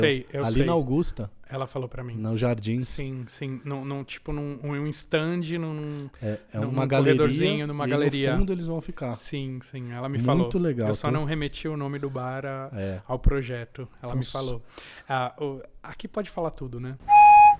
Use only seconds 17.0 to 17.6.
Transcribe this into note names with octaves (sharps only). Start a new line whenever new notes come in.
G#5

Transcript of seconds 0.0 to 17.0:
sei, eu ali sei. na Augusta, Ela falou pra mim. no Jardins. Sim, sim. Num, num- tipo num um stand, num. É, é Num- uma num galeria. corredorzinho, numa e galeria. No fundo eles vão ficar. Sim, sim. Ela me Muito falou. legal, Eu só tô- não remeti o nome do bar a- É. ao projeto. Ela Então, me falou. Ah, o- aqui pode falar tudo, né?